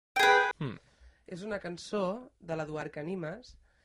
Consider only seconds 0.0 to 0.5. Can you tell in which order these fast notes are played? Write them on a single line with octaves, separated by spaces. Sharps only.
G5 G#4 B4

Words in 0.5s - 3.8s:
Hmm. És una cançó de l'Eduard Canimes